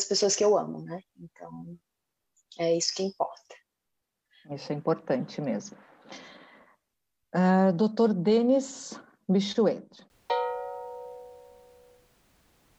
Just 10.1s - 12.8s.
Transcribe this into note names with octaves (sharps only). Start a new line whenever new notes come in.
B4 C#5 F#5 A#5